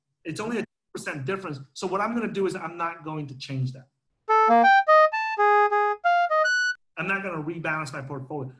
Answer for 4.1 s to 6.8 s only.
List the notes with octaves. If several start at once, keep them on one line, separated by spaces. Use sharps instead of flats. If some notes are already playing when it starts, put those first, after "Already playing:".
A4
A#3
G5
D#5
A5
G#4
G#4
F5
D#5
F#6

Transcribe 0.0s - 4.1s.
It's only a percent difference. So what I'm going to do is I'm not going to change that.